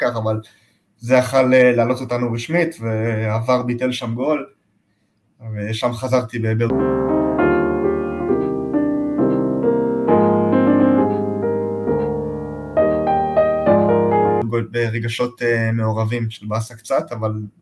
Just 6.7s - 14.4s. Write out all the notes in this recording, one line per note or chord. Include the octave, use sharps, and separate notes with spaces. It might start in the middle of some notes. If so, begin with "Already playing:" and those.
Already playing: D2 C3 G3
C4
D#4
D#2 D3 G3 F4
G4
F4
C2 C3 D#3 G4
D4
C2 C3 D#3 G3 C4
A#3
G#2 F3 G#3 A#3
C4
D4
C4
G#2 G3 G#4
A#4
D2 D3 G#3 A#4
D#2 D#3 G3 D#5
G5
D#5
G#2 F3 G#3 D5
A#4
G#4
F4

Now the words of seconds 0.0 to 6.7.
כך, אבל זה יכול אה, לעלות אותנו רשמית, ועבר ביטל שם גול, ושם חזרתי